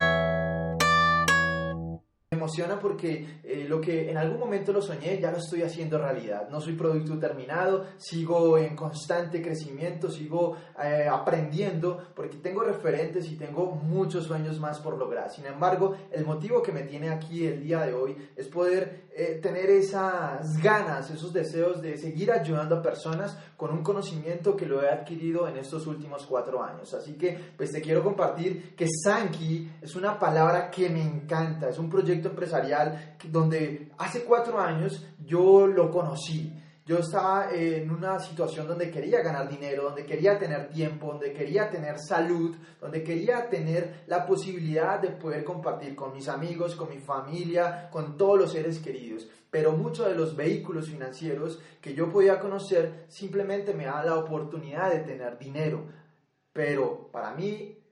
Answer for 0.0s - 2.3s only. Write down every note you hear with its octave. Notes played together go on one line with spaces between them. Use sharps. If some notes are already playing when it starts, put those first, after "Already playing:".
Already playing: E2 E3 C#5 E5
D5
C#5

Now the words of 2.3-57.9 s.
emociona porque eh, lo que en algún momento lo soñé ya lo estoy haciendo realidad. No soy producto terminado, sigo en constante crecimiento, sigo eh, aprendiendo porque tengo referentes y tengo muchos sueños más por lograr. Sin embargo, el motivo que me tiene aquí el día de hoy es poder eh, tener esas ganas, esos deseos de seguir ayudando a personas con un conocimiento que lo he adquirido en estos últimos cuatro años. Así que pues te quiero compartir que Sanki es una palabra que me encanta, es un proyecto empresarial donde hace cuatro años yo lo conocí. Yo estaba en una situación donde quería ganar dinero, donde quería tener tiempo, donde quería tener salud, donde quería tener la posibilidad de poder compartir con mis amigos, con mi familia, con todos los seres queridos. Pero muchos de los vehículos financieros que yo podía conocer simplemente me daban la oportunidad de tener dinero. Pero para mí